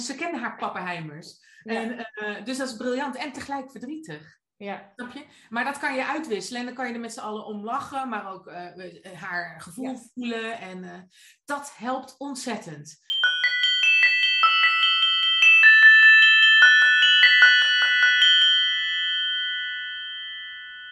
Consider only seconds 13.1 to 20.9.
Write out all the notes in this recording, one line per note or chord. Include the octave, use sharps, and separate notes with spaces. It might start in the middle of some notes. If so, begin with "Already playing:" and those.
Already playing: G7
F#6
B6
G7
E7
B6
G7
E6
B6
G7
G7
G7
E7
A6
A6
A6
G7
G7
F#6
F#6
F#7
B6
F#6
F#6
F#6
F#6
G7
G7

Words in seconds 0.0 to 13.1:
Ze kennen haar pappenheimers. Ja. En, uh, dus dat is briljant en tegelijk verdrietig. Ja. Snap je? Maar dat kan je uitwisselen en dan kan je er met z'n allen om lachen, maar ook uh, haar gevoel ja. voelen. En dat helpt ontzettend.